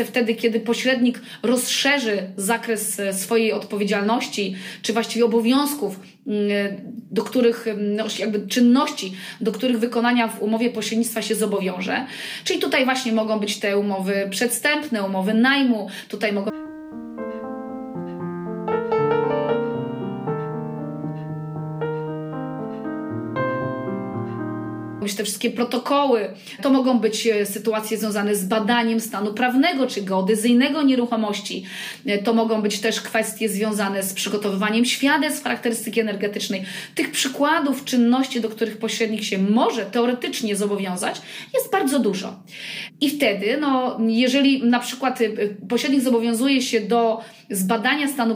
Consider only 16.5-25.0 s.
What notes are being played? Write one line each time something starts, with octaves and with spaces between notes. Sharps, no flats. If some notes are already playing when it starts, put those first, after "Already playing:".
Already playing: D#4
D#4
A#3
A3 C5
C4
C4
F3
F3
A3
A4
A3 A#4
A4
D3
A#4
C4
D5
A#3 A#4
C3
G3
D#3 A4
A#3
D4
D#3
D#3
D#3
D#4 A#4
D#4
C4
A3
D#4
A#2
C3 C5
C3
G3
A#2
D#4
D#4